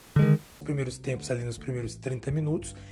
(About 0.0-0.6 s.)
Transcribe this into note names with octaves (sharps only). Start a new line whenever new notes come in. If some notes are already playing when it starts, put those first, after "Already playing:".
D3 D#3 G#3